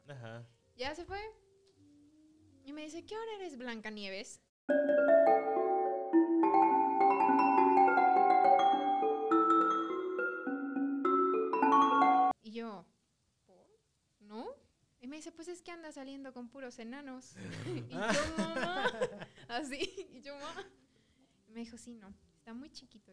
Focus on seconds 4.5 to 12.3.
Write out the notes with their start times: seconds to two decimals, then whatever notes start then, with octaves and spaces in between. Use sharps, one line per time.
4.69 C#4 D5
4.89 D5
4.98 B4
5.08 E5
5.27 A4 G5
5.56 F#4
5.85 C#5
6.13 E4
6.43 G4 A5
6.54 G5
6.62 A5
6.71 C#4
7.00 G4 G5
7.10 B5
7.20 A5
7.29 C#4
7.39 B5
7.58 F#4 A5
7.77 G5
7.88 B4
7.97 F#5
8.16 G4 G5
8.30 F#5
8.44 C#5 G5
8.59 D6
8.73 D4
9.02 A4
9.31 E4 E6
9.50 E6
9.61 B4 E6
9.70 D6
9.90 F#4
10.18 B4
10.47 C#4
10.76 C#4
11.05 F#4 E6
11.34 A4
11.53 B5
11.62 C#4 A5
11.72 C#6
11.82 D6
11.91 B4
12.02 F#5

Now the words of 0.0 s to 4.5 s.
¿no? Ajá. Ya se fue. Y me dice, ¿qué hora eres Blancanieves?